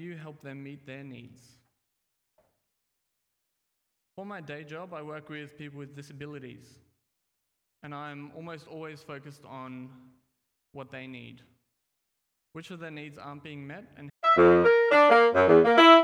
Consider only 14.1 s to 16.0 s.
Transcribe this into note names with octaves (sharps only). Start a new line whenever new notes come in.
E5
F2
A#4
D4
A#3
F#2
E2
A#3
E4